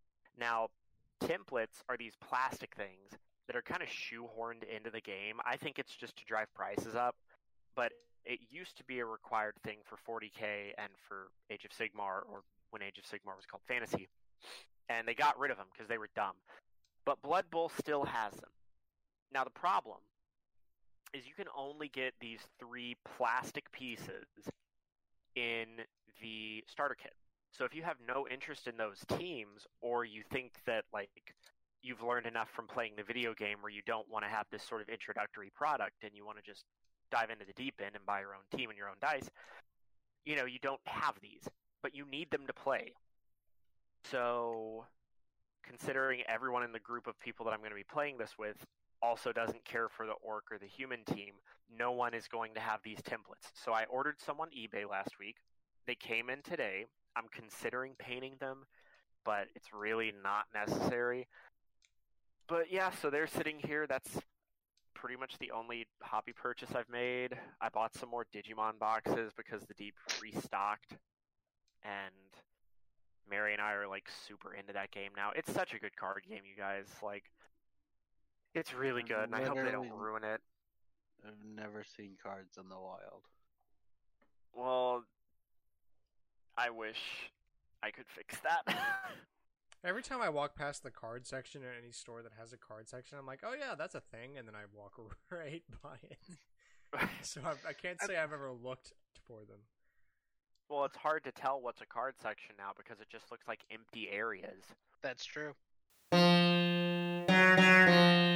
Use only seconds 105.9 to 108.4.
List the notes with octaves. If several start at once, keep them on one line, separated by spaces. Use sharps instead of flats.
F3
F#3
F#3
F3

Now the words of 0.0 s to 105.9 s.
Now, templates are these plastic things that are kind of shoehorned into the game. I think it's just to drive prices up, but it used to be a required thing for 40k and for Age of Sigmar, or when Age of Sigmar was called Fantasy, and they got rid of them because they were dumb. But Blood Bowl still has them. Now the problem is you can only get these three plastic pieces in the starter kit. So if you have no interest in those teams, or you think that like you've learned enough from playing the video game where you don't want to have this sort of introductory product and you want to just dive into the deep end and buy your own team and your own dice, you know, you don't have these, but you need them to play. So, considering everyone in the group of people that I'm going to be playing this with also doesn't care for the orc or the human team, no one is going to have these templates. So, I ordered some on eBay last week. They came in today. I'm considering painting them, but it's really not necessary but yeah, so they're sitting here. That's pretty much the only hobby purchase I've made. I bought some more Digimon boxes because the deep restocked, and Mary and I are like super into that game now. It's such a good card game, you guys. Like, it's really good, and I hope they don't ruin it. I've never seen cards in the wild. Well, I wish I could fix that. Every time I walk past the card section in any store that has a card section, I'm like, oh yeah, that's a thing, and then I walk right by it. So I, I can't say I've ever looked for them. well, it's hard to tell what's a card section now because it just looks like empty areas. That's true.